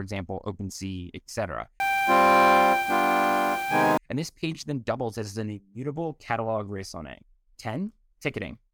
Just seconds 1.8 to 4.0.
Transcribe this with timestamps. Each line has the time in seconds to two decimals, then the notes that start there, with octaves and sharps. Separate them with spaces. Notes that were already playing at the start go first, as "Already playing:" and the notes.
Already playing: G5
2.08 G3 C4 F4
2.89 G3 B3 D4 F4
3.70 C3 D#3 G#3 B3 D#4 G#5